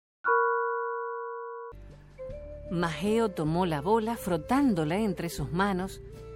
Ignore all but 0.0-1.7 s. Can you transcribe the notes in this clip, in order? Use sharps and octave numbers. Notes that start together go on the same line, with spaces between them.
A#4 B5 C#6 F6 F#6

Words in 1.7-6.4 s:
Mageo tomó la bola frotándola entre sus manos